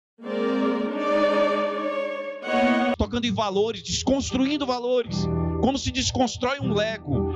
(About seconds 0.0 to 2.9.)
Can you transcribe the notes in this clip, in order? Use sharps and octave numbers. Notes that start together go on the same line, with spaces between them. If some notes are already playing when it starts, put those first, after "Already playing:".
G#3 A#3 C4 A#4 D5
G#3 D4 D#4 C#5 D5
C#5
A#3 B3 E4 C#5 D#5 F#5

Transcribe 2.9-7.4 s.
tocando em valores, desconstruindo valores como se desconstrói um Lego.